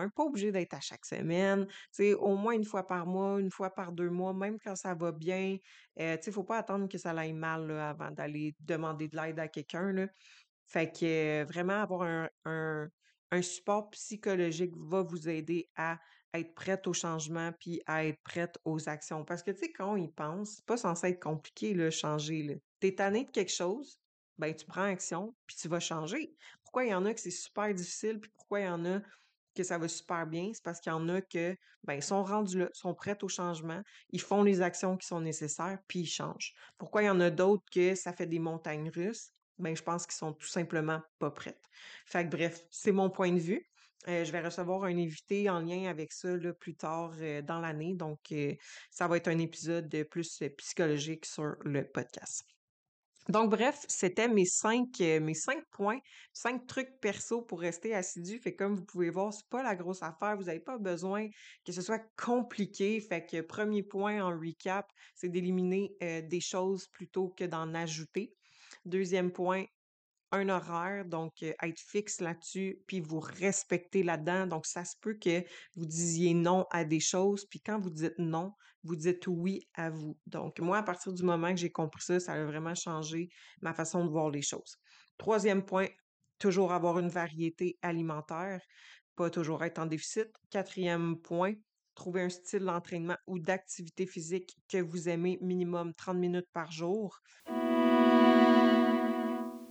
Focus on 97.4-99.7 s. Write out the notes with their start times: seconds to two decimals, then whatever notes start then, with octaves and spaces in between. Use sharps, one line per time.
97.52 A#3 B3 E4 F#4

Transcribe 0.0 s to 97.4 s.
un. Pas obligé d'être à chaque semaine, tu au moins une fois par mois, une fois par deux mois, même quand ça va bien. Euh, tu faut pas attendre que ça aille mal avant d'aller demander de l'aide à quelqu'un. Fait que euh, vraiment avoir un, un, un support psychologique va vous aider à être prête au changement puis à être prête aux actions. Parce que, tu sais, quand on y pense, c'est pas censé être compliqué, le changer. T'es tanné de quelque chose, ben, tu prends action puis tu vas changer. Pourquoi il y en a que c'est super difficile puis pourquoi il y en a que ça va super bien? C'est parce qu'il y en a que, ben, ils sont rendus là, sont prêts au changement, ils font les actions qui sont nécessaires puis ils changent. Pourquoi il y en a d'autres que ça fait des montagnes russes? Ben, je pense qu'ils sont tout simplement pas prêtes. Fait que bref, c'est mon point de vue. Euh, je vais recevoir un invité en lien avec ça là, plus tard euh, dans l'année. Donc, euh, ça va être un épisode plus psychologique sur le podcast. Donc, bref, c'était mes cinq, mes cinq points, cinq trucs perso pour rester assidu. Fait comme vous pouvez voir, c'est pas la grosse affaire. Vous n'avez pas besoin que ce soit compliqué. Fait que premier point en recap, c'est d'éliminer des choses plutôt que d'en ajouter. Deuxième point, un horaire, donc être fixe là-dessus, puis vous respecter là-dedans. Donc, ça se peut que vous disiez non à des choses, puis quand vous dites non, vous dites oui à vous. Donc, moi, à partir du moment que j'ai compris ça, ça a vraiment changé ma façon de voir les choses. Troisième point, toujours avoir une variété alimentaire, pas toujours être en déficit. Quatrième point, trouver un style d'entraînement ou d'activité physique que vous aimez minimum 30 minutes par jour?